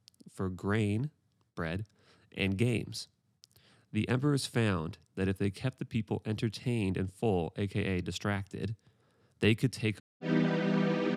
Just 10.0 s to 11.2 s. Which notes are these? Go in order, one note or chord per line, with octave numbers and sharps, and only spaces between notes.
E3 G3 B3 D#4 G4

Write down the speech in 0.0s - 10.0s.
for grain, bread, and games the emperors found that if they kept the people entertained and full, aka distracted, they could take